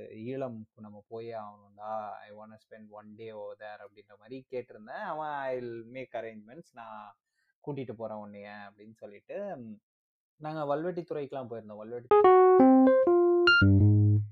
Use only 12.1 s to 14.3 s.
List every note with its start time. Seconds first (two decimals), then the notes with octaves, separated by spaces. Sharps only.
12.11 G#4
12.24 F#4
12.60 C4
12.87 C5
13.07 F4
13.47 F6
13.62 G2
13.80 G#2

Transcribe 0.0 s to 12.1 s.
ஈழம்க்கு நம்ம போயே ஆகணும்டா. I want spend one day over there அப்படின்ற மாதிரி கேட்டிருந்தேன். அவன் ஐ மேக் அரேஞ்ச்மெண்ட்ஸ் நான் கூட்டிட்டு போறேன் உன்னைய அப்படின்னு சொல்லிட்டு ம், நாங்க வல்வெட்டித்துறைக்கெல்லாம் போயிருந்தோம்.